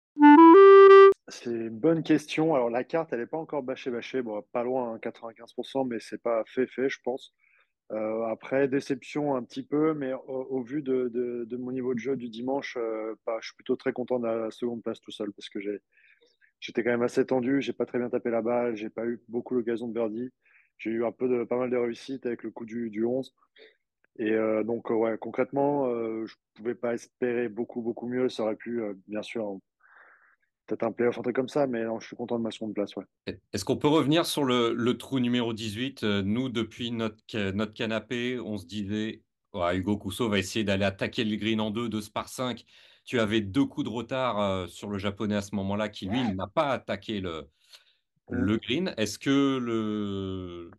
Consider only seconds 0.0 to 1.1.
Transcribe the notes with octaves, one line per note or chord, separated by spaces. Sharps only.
D4
E4
G4
G4